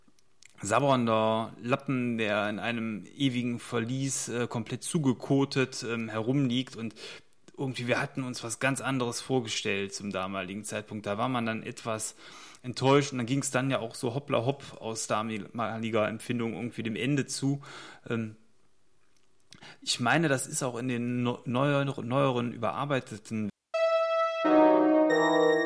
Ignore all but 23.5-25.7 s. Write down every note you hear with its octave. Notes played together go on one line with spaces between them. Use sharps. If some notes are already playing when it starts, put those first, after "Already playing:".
E5
G2 E3 F#3 D#4
D#3 E3 A#6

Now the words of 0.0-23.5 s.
sabbernder Lappen, der in einem ewigen Verlies äh, komplett zugekotet ähm, herumliegt und irgendwie, wir hatten uns was ganz anderes vorgestellt zum damaligen Zeitpunkt. Da war man dann etwas enttäuscht und dann ging es dann ja auch so hoppla hopp aus damaliger Empfindung irgendwie dem Ende zu. Ähm, ich meine, das ist auch in den neueren, neueren überarbeiteten